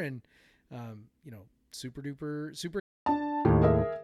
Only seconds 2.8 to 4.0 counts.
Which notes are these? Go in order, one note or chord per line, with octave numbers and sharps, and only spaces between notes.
D4 A5
D#2 A2 D#3 G4
G#4 A#4 E5